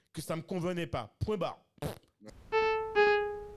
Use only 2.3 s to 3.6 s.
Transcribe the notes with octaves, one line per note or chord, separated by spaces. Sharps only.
A4
G#4